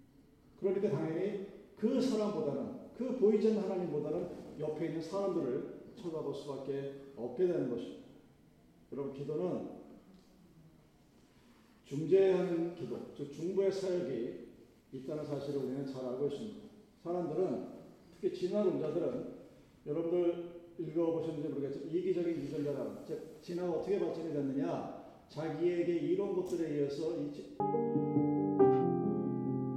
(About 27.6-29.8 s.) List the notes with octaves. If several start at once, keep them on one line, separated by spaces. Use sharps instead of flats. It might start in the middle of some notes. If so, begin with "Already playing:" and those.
Already playing: D3 G3 G#4
A#3
D3
D3
G3
C3 G4
F3
G#3
C3
C3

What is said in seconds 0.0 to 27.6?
그러니까 당연히 그 사람보다는 그 보이지 않는 하나님보다는 옆에 있는 사람들을 쳐다볼 수밖에 없게 되는 것입니다. 여러분 기도는 중재하는 기도, 즉 중보의 사역이 있다는 사실을 우리는 잘 알고 있습니다. 사람들은 특히 진화론자들은 여러분들 읽어보셨는지 모르겠지만 이기적인 유전자라 즉 진화가 어떻게 발전이 됐느냐 자기에게 이런 것들에 의해서 이